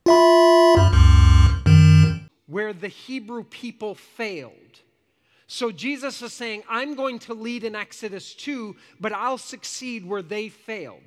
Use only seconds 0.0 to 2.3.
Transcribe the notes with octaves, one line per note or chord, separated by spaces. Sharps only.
F4 E5 B5
F#2
C#2 F#2
F#2 D#3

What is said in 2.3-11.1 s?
where the Hebrew people failed. So Jesus is saying, I'm going to lead in Exodus 2, but I'll succeed where they failed.